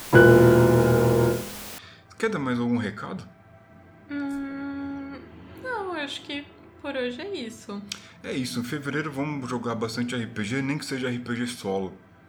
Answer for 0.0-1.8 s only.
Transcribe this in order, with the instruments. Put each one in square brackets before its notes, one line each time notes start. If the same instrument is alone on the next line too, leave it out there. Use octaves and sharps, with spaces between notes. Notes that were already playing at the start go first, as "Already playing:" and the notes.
[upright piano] E1 A#2 F#6